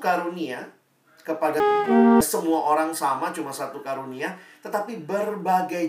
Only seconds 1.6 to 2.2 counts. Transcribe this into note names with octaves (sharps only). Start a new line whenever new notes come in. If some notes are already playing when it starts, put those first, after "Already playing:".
Already playing: G#4
A#3 G4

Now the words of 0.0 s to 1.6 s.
karunia kepada